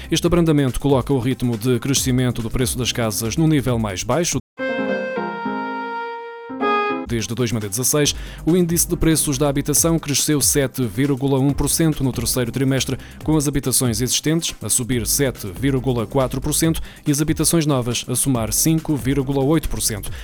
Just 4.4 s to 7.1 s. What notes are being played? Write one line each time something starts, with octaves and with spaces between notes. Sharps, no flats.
C4 C5
A#3
G#3 C4
G3 A#3 C5
F3 G#3 A#4
G#3 C4
C4
A#3 C#4 G#4
C4 E4